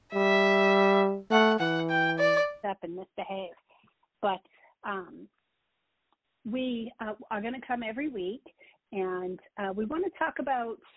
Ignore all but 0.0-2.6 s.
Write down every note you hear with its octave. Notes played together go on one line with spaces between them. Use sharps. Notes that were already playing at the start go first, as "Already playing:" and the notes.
G3 E5
A3 F#5
E3 F#5
G5
D5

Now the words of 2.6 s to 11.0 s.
up and misbehave. But um, we uh, are going to come every week and uh, we want to talk about